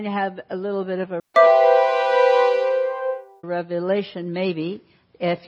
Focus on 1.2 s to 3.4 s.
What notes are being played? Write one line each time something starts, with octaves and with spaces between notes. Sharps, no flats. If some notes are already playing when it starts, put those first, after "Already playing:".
G4 B4 C5 E5 D6